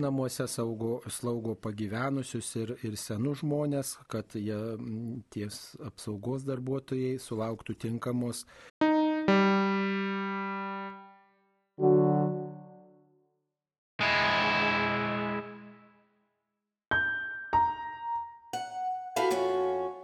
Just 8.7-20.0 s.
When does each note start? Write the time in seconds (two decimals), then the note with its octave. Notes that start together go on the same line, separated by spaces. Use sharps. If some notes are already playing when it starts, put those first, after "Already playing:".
8.81 D#4
9.28 G3
11.81 D3 F#3 F#4
14.01 G#3 E4
16.91 G6
17.53 A#5
18.53 F#5
19.16 E4 F#4 G4 A4 B4 F5
19.31 F2 C#4 F4 F#4